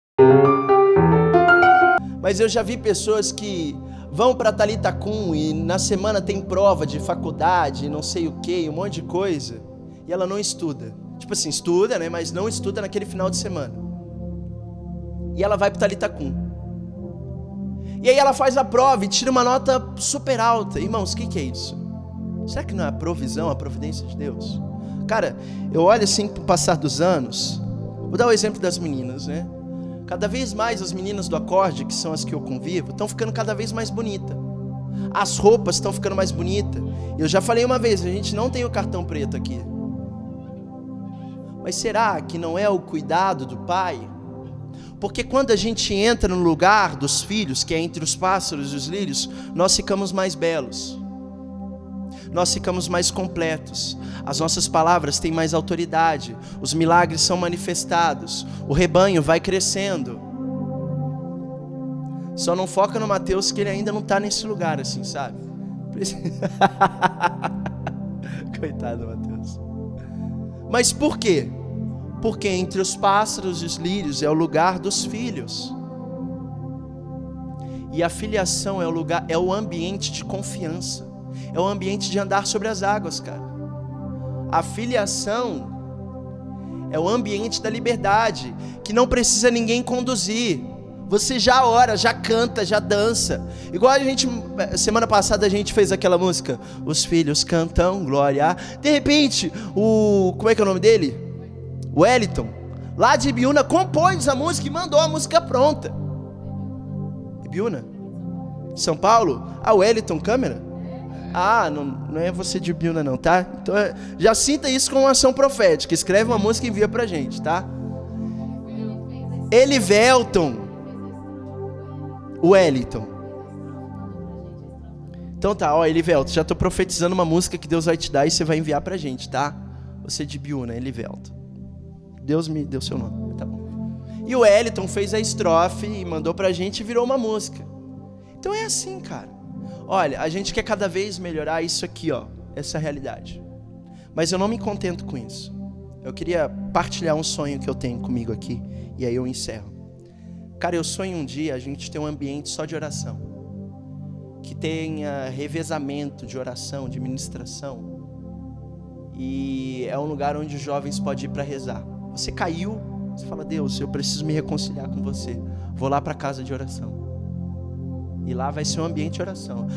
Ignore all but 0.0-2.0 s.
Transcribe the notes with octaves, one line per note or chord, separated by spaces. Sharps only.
C3
C#3
D6
G4
E2
A4
F4
F6
F#5
F4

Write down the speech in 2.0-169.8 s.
mas eu já vi pessoas que vão para Talitacum e na semana tem prova de faculdade, não sei o que, um monte de coisa, e ela não estuda. Tipo assim, estuda, né, mas não estuda naquele final de semana. E ela vai para Talitacum. E aí ela faz a prova e tira uma nota super alta. Irmãos, o que, que é isso? Será que não é a provisão, a providência de Deus? Cara, eu olho assim com o passar dos anos. Vou dar o exemplo das meninas, né? Cada vez mais as meninas do acorde, que são as que eu convivo, estão ficando cada vez mais bonitas. As roupas estão ficando mais bonitas. Eu já falei uma vez, a gente não tem o cartão preto aqui. Mas será que não é o cuidado do pai? Porque quando a gente entra no lugar dos filhos, que é entre os pássaros e os lírios, nós ficamos mais belos nós ficamos mais completos, as nossas palavras têm mais autoridade, os milagres são manifestados, o rebanho vai crescendo. Só não foca no Mateus que ele ainda não está nesse lugar assim, sabe? Coitado Mateus. Mas por quê? Porque entre os pássaros e os lírios é o lugar dos filhos. E a filiação é o lugar, é o ambiente de confiança é o ambiente de andar sobre as águas, cara. A filiação é o ambiente da liberdade, que não precisa ninguém conduzir. Você já ora, já canta, já dança. Igual a gente, semana passada a gente fez aquela música, Os Filhos Cantam Glória. De repente, o. Como é que é o nome dele? Wellington, lá de Biúna, compôs a música e mandou a música pronta. Biúna? São Paulo? Ah, Wellington Câmera? Ah, não, não é você de Biúna não, tá? Então é, já sinta isso como uma ação profética. Escreve uma música e envia pra gente, tá? Elivelton. Wellington. Então tá, ó, Elivelton, já tô profetizando uma música que Deus vai te dar e você vai enviar pra gente, tá? Você de Biúna, Elivelton. Deus me deu seu nome, tá bom. E o Wellington fez a estrofe e mandou pra gente e virou uma música. Então é assim, cara. Olha, a gente quer cada vez melhorar isso aqui, ó, essa realidade. Mas eu não me contento com isso. Eu queria partilhar um sonho que eu tenho comigo aqui e aí eu encerro. Cara, eu sonho um dia a gente ter um ambiente só de oração. Que tenha revezamento de oração, de ministração. E é um lugar onde os jovens podem ir para rezar. Você caiu, você fala: "Deus, eu preciso me reconciliar com você. Vou lá para casa de oração." E lá vai ser um ambiente de oração.